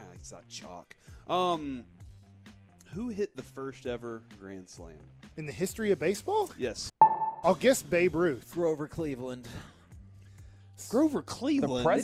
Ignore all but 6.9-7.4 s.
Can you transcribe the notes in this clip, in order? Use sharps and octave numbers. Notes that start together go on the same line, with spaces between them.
A5